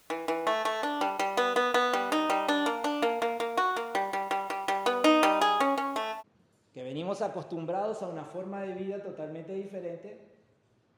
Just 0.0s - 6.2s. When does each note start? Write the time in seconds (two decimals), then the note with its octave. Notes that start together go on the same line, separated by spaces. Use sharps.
0.10 E3
0.28 E3
0.47 A3
0.65 A3
0.83 D4
1.01 G3
1.19 G3
1.37 B3
1.56 B3
1.74 B3
1.93 G3
2.12 D#4
2.30 G3
2.48 D4
2.66 A#3
2.84 D4
3.02 A#3
3.22 A#3
3.40 A#3
3.57 F#4
3.76 A#3
3.95 G3
4.13 G3
4.31 G3
4.50 G3
4.68 G3
4.86 B3
5.04 D#4
5.23 G3
5.41 G#4
5.60 C#4
5.78 C#4
5.96 A3